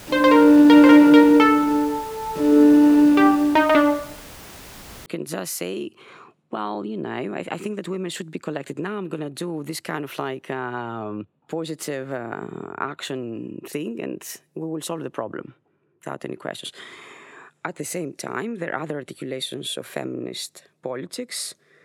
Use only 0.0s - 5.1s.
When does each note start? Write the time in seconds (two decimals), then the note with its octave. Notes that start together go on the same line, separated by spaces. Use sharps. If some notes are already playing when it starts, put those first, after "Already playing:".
0.12 D4 C5
0.24 C5
0.31 A#4
0.70 A#4
0.84 C5
0.89 A#4
1.14 A#4
1.40 A4
2.41 D4
3.17 G4
3.55 D#4
3.69 D#4
3.75 D4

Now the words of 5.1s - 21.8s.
can just say well, you know, I, I, think that women should be collected. Now I'm going to do this kind of like um, positive uh, action thing and we will solve the problem without any questions. At the same time, there are other articulations of feminist politics